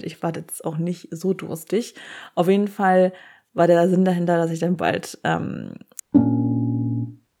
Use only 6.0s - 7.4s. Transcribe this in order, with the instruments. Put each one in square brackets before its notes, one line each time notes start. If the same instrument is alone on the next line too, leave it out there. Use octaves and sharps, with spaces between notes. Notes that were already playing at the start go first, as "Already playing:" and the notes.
[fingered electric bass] A#2 A#3 C#4 D4